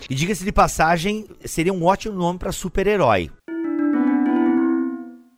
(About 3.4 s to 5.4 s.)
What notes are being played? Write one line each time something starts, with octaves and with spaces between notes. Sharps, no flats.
E4
D4
D4
B3 C4
D4
B3 E4
E4
C4
B3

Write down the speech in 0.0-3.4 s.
E diga-se de passagem, seria um ótimo nome para super-herói.